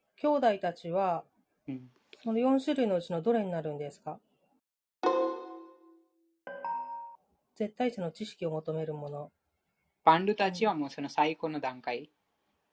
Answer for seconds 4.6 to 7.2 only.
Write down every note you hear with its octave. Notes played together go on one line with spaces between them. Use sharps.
E4 F#4 C5
C#5
A#5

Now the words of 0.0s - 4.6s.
兄弟たちは、うん、その4種類のうちのどれになるんですか？